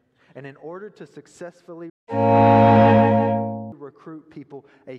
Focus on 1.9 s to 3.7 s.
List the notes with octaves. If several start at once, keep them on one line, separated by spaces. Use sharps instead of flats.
A2 A#3 C#4